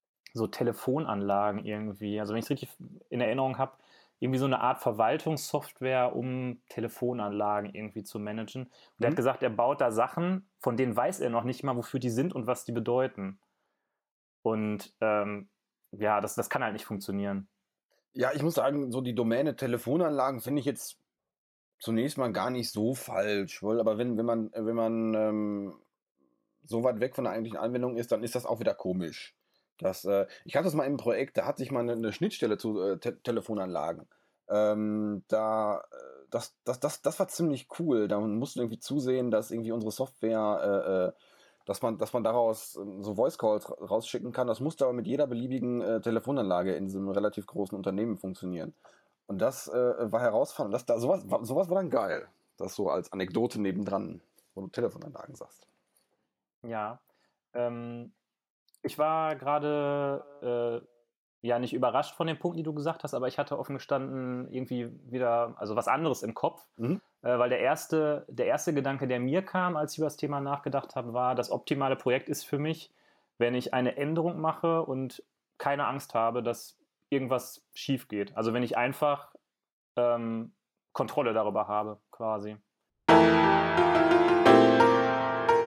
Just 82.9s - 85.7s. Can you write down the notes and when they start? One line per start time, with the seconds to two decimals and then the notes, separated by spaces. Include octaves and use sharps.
83.08 F2 E3 A3 E4 A#4
83.43 G4
83.77 F4
83.95 E4
84.11 F4
84.28 F4
84.46 A#2 A3 C4 E4 G4
84.80 A#4
85.49 A#4